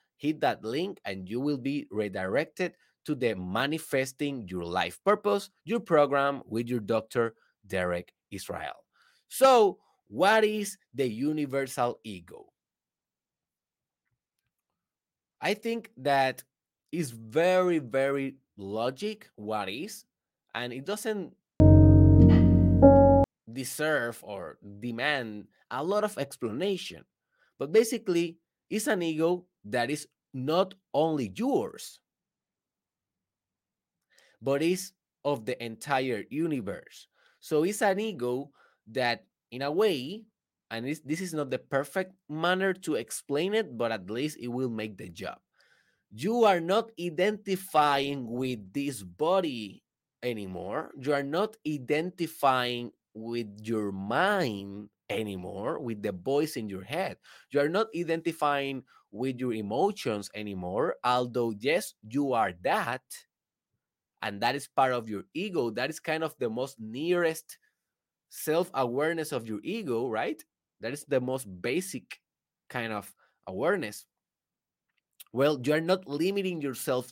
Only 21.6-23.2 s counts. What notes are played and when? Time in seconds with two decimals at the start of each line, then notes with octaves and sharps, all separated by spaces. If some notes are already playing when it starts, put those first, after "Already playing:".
Already playing: F#1 F#2 D#3 D#4
22.17 F#2 F3 A#3
22.82 C#4 C#5